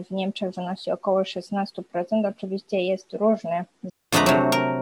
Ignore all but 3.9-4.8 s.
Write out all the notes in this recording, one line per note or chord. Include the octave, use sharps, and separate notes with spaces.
F2 D3 G#3 A3 B4 A#5
C3 F#3
A#4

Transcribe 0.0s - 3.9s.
w Niemczech wynosi około 16%. Oczywiście jest różny w